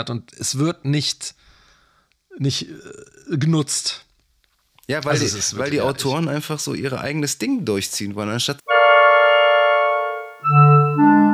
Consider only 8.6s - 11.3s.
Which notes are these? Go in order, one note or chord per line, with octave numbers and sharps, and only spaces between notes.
A4 A#4 D5 F5 C#6 F6
D3 E6
G#3 D4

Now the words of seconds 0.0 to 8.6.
hat und es wird nicht, nicht äh, genutzt. Ja, weil, also die, weil die Autoren einfach so ihr eigenes Ding durchziehen wollen, anstatt